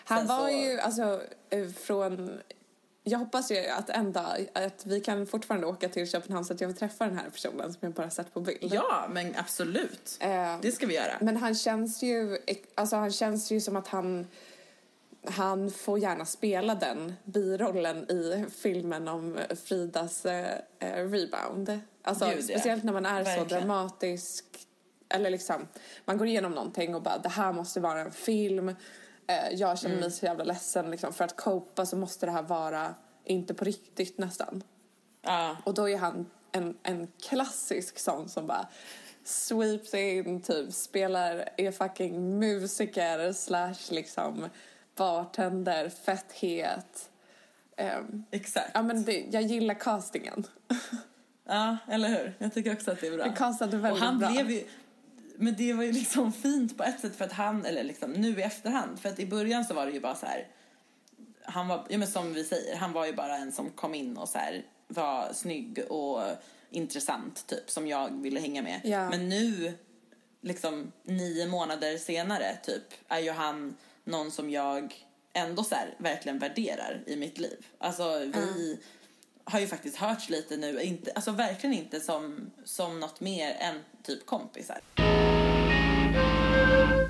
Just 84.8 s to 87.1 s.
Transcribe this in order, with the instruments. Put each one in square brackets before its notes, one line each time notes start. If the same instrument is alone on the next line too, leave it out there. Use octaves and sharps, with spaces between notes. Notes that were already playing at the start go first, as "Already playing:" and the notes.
[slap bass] A1 D2 [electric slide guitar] F#3 A3 B3 [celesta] G#4 D#5 A#6
[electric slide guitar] G3 C#4 G#4 [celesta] A#6 D#7
[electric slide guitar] G#2 D3 [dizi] C5
[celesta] G6